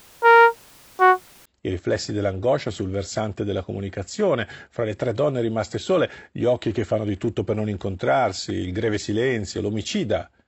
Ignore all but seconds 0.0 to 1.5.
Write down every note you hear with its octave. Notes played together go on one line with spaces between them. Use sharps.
A#4
F#4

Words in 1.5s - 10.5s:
i riflessi dell'angoscia sul versante della comunicazione, fra le tre donne rimaste sole, gli occhi che fanno di tutto per non incontrarsi, il greve silenzio, l'omicida